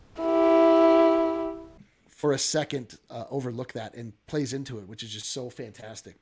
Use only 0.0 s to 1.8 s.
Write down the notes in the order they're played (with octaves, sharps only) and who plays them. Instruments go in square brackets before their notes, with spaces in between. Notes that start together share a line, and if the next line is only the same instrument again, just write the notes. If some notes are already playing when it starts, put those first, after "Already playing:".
[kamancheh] E4 G4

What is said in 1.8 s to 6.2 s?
for a second uh, overlook that and plays into it, which is just so fantastic.